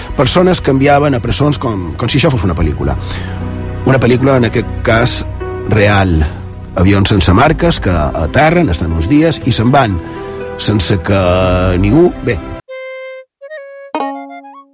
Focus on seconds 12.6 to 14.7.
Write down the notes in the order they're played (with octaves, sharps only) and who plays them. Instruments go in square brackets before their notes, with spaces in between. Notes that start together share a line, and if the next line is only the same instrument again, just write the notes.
[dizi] C5
C#5
D#5
C#5
[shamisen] D#4
[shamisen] C#4 [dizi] D#5
[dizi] F5
F5
G#5
C#6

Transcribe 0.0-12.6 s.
persones que enviaven a presons com, com si això fos una pel·lícula. Una pel·lícula, en aquest cas, real. Avions sense marques que aterren, estan uns dies i se'n van, sense que ningú, bé,